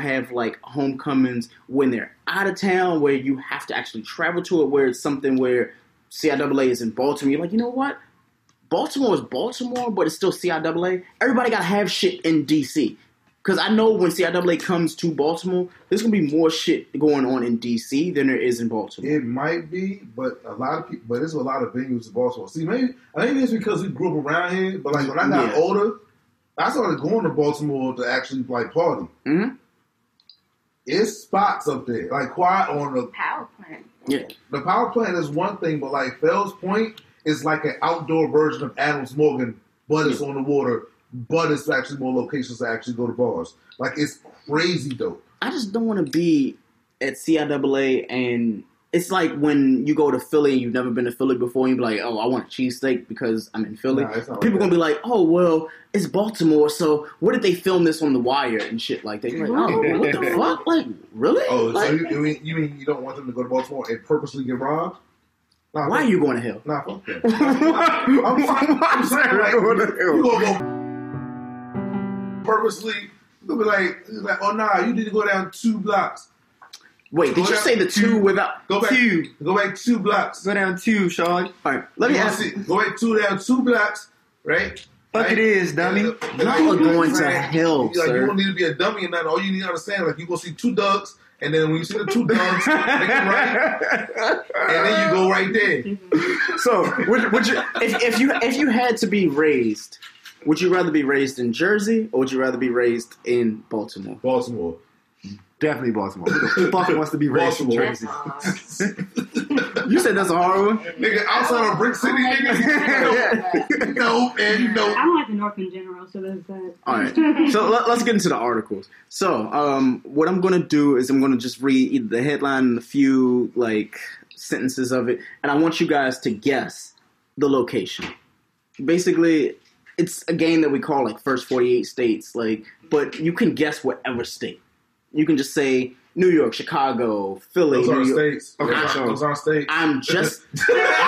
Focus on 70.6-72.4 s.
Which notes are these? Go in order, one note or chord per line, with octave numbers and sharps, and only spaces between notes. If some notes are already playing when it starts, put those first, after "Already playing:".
Already playing: B2 D4 F#4
B2
B2 G3
G3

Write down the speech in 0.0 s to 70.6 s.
have like homecomings when they're out of town where you have to actually travel to it where it's something where CIAA is in Baltimore, you're like, you know what? Baltimore is Baltimore, but it's still CIAA. Everybody gotta have shit in DC. Cause I know when CIAA comes to Baltimore, there's gonna be more shit going on in DC than there is in Baltimore. It might be, but a lot of people. But there's a lot of venues in Baltimore. See, maybe I think it's because we grew up around here. But like when I got Yeah. older, I started going to Baltimore to actually like party. Mhm. It's spots up there, like quiet on the Power plant. Yeah. the power plant is one thing, but like Fells Point is like an outdoor version of Adams Morgan, but it's on the water. But it's actually more locations to actually go to bars. Like it's crazy dope. I just don't want to be at CIAA and it's like when you go to Philly and you've never been to Philly before, and you're like, "Oh, I want a cheesesteak because I'm in Philly." People like gonna be like, "Oh, well, it's Baltimore, so where did they film this on the wire and shit like that?" You're like, "Oh, what the fuck? Like, really? Oh, Like, so you, you mean you mean you don't want them to go to Baltimore and purposely get robbed? Nah, why are you going to hell?" Nah, fuck that. I'm, I'm saying like you, you gonna go